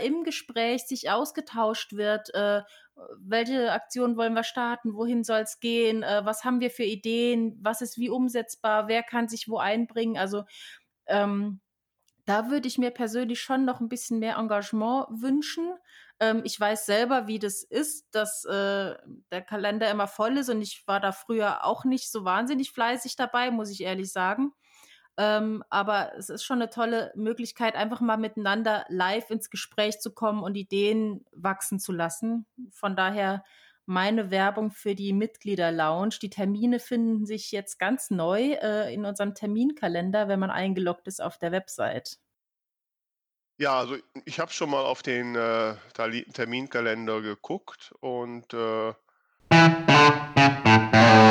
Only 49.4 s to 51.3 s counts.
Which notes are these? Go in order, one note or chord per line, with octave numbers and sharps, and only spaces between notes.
E3
C#3
D3
C#3
A2
A2
A#2
A2